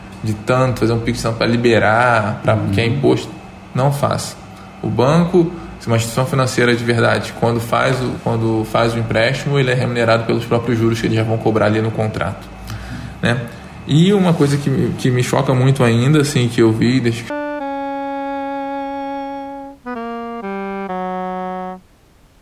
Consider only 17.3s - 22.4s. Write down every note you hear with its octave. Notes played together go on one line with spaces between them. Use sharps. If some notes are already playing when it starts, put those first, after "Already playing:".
Already playing: D4
C#4
B3
A#3
G3
F#3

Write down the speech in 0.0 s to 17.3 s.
de tanto, fazer um pix para liberar, para uhum. que é imposto, não faça. O banco, se uma instituição financeira de verdade, quando faz o, quando faz o empréstimo, ele é remunerado pelos próprios juros que eles já vão cobrar ali no contrato. Né? E uma coisa que, que me choca muito ainda, assim, que eu vi desde que